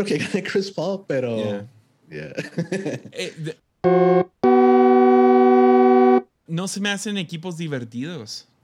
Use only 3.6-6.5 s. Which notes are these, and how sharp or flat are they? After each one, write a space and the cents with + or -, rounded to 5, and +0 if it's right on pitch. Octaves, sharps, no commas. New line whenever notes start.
F3 +0 F#4 +0 C5 +45
B3 +0 F#4 +45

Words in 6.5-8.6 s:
no se me hacen equipos divertidos.